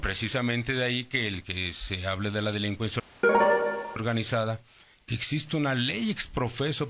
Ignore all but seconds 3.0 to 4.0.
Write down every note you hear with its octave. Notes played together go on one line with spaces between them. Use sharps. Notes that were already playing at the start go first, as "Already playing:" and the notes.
A#4
C#5
A#5
D5